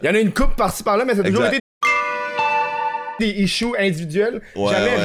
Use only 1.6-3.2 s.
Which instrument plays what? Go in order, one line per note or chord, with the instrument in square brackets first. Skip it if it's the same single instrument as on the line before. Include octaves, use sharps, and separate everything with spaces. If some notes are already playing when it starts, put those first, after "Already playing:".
[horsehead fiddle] B4 D5 [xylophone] D6 C7 E7
[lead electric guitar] A5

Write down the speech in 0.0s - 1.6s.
il y en a une coupe par-ci par-là, mais ça a toujours Exact.